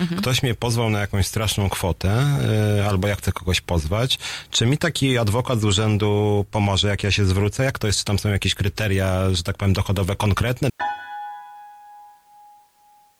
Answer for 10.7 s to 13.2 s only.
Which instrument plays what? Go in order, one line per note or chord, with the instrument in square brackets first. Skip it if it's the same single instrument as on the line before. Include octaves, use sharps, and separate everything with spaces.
[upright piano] G#5 B5 F#6 A6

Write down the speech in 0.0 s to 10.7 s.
Ktoś mnie pozwał na jakąś straszną kwotę, y, albo ja chcę kogoś pozwać. Czy mi taki adwokat z urzędu pomoże, jak ja się zwrócę? Jak to jest? Czy tam są jakieś kryteria, że tak powiem, dochodowe konkretne?